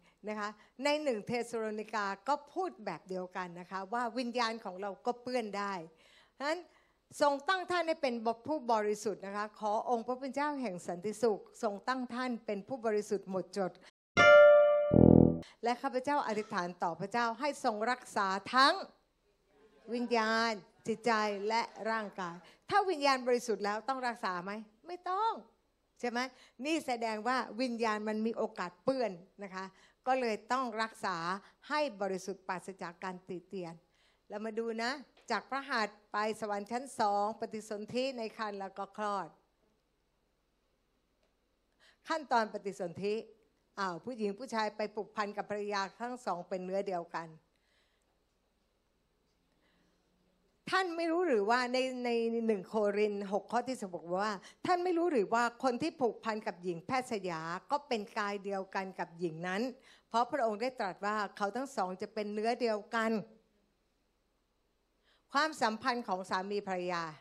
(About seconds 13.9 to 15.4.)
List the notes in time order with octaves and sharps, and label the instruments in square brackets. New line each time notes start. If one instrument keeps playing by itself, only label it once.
[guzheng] D5 F5
[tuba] E1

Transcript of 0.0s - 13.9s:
นะคะในหนึ่งเทสโลนิกาก็พูดแบบเดียวกันนะคะ ว่าวิญญาณของเราก็เปื้อนได้ฉะนั้นทรงตั้งท่านให้เป็นผู้บริสุทธิ์นะคะ ขอองค์พระผู้เป็นเจ้าแห่งสันติสุข ทรงตั้งท่านเป็นผู้บริสุทธิ์หมดจด